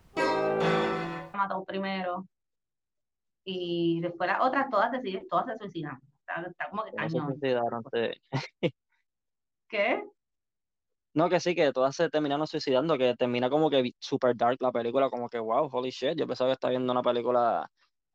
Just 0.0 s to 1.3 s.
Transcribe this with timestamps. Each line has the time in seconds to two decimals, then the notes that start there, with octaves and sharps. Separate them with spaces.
0.17 A1 D#4 G4 C5
0.60 D3 E3 F#3